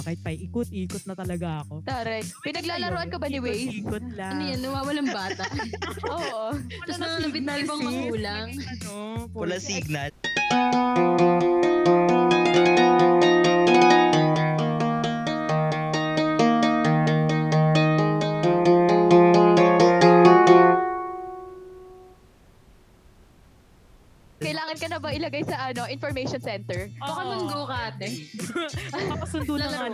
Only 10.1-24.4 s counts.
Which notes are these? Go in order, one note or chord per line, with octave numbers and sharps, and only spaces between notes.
A#5
G#5
B3 F#5
B3
F3
F3
F3
D#4
F3
B3
D#4 G#5
F5
F3 F#5
G#5
B3 A#5
F3
D#4 A#5
F3 A#5
B3 G#5
F#5
G#5
D#4 A#5
D#3 B5
D#3
A#3
A#3
A#3
D#4
D#3
D#3
D#4 A#5
D#4
A#3
D#4
D#3
D#3
D#4
D#3
D#4 D#5
G#3
D#4
F3
F3
G#3
F3
G#3
F3 C#5
F3 A#4
F3 G#4
G#3 F#4
F3 F#4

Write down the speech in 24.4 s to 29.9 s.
Kailangan ka na ba ilagay sa ano information center? Baka manggo ka ate. Papasundo na nga Lalaro.